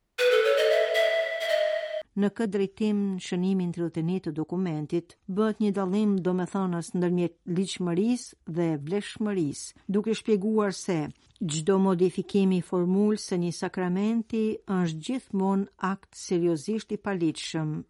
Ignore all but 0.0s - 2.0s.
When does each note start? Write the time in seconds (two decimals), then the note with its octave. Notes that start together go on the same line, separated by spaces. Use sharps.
0.19 B4
0.31 A4
0.44 C#5
0.57 D#5
0.71 E5
0.95 E5
1.40 E5
1.49 D#5